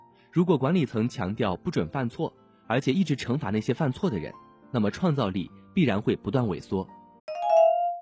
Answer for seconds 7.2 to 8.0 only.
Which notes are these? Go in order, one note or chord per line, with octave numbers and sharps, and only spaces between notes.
D#5
F5
G#5
E5
F5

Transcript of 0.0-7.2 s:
如果管理层强调不准犯错，而且一直惩罚那些犯错的人，那么创造力必然会不断萎缩。